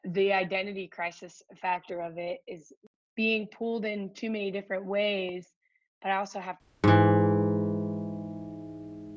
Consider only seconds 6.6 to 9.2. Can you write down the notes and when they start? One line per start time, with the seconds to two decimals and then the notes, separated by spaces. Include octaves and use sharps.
6.84 G#2 E3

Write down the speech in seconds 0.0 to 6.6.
the identity crisis factor of it is being pulled in too many different ways. But I also have